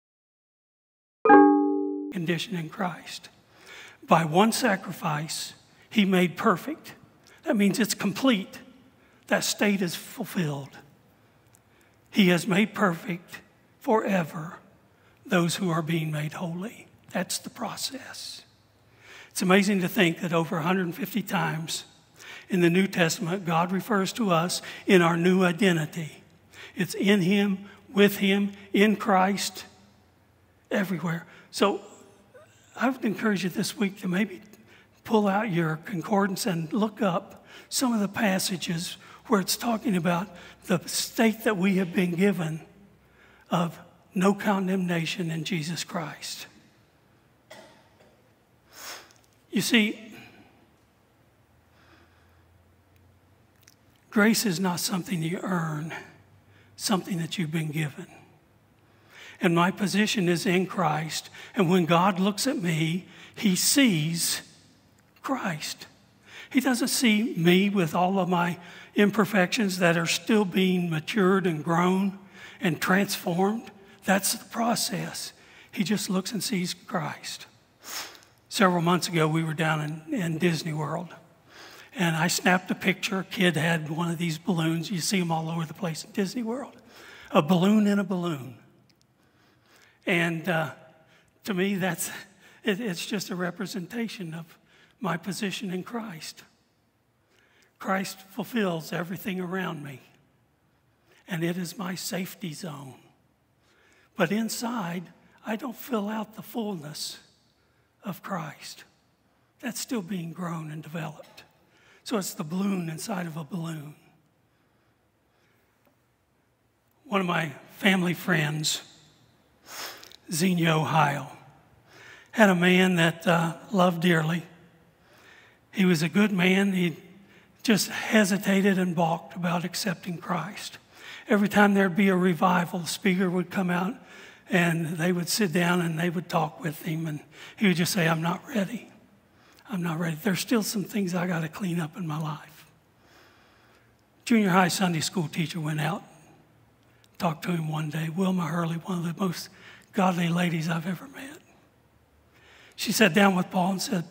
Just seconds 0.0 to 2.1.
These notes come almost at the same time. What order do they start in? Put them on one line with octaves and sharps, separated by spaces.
A4 D4 G4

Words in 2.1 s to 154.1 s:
condition in Christ. By one sacrifice, he made perfect. That means it's complete that state is fulfilled. He has made perfect forever those who are being made holy. That's the process. It's amazing to think that over 150 times in the New Testament, God refers to us in our new identity. It's in Him, with Him, in Christ, everywhere. So I would encourage you this week to maybe pull out your concordance and look up some of the passages where it's talking about the state that we have been given of no condemnation in Jesus Christ. You see, grace is not something you earn, something that you've been given. And my position is in Christ. And when God looks at me, he sees Christ. He doesn't see me with all of my imperfections that are still being matured and grown and transformed. That's the process. He just looks and sees Christ. Several months ago, we were down in, in Disney World, and I snapped a picture. A kid had one of these balloons. You see them all over the place in Disney World. A balloon in a balloon. And uh, to me, that's it, it's just a representation of my position in Christ. Christ fulfills everything around me, and it is my safety zone. But inside, I don't fill out the fullness of Christ. That's still being grown and developed. So it's the balloon inside of a balloon. One of my family friends, Xenia, Ohio, had a man that uh, loved dearly He was a good man. He just hesitated and balked about accepting Christ. Every time there'd be a revival, the speaker would come out and they would sit down and they would talk with him, and he would just say, I'm not ready. I'm not ready. There's still some things I got to clean up in my life. Junior high Sunday school teacher went out, talked to him one day. Wilma Hurley, one of the most godly ladies I've ever met. She sat down with Paul and said,